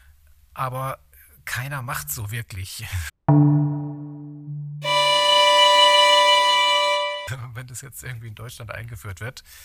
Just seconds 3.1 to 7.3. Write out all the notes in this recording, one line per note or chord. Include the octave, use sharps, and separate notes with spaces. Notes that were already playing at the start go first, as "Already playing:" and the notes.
D3
D5 B5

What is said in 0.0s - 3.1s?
Aber keiner macht so wirklich,